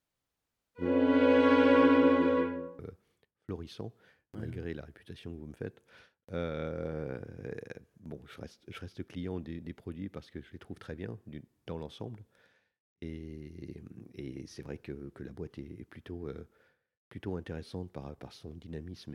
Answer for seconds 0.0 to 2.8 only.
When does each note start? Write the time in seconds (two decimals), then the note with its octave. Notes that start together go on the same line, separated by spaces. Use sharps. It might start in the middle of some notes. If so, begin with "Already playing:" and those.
0.81 F2 C#4 B4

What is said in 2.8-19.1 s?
euh, florissant, malgré la réputation que vous me faites. Euh, bon, je reste, je reste client des, des produits parce que je les trouve très bien du- dans l'ensemble. Et, c'est vrai que, que la boîte est, plutôt, euh, plutôt intéressante par, par son dynamisme.